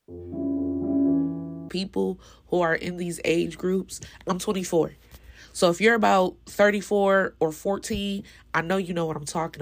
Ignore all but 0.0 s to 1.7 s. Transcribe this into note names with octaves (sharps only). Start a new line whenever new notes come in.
F2
C#3 G3 C#4 E4
F2
C#3 G3 C#4 E4
E3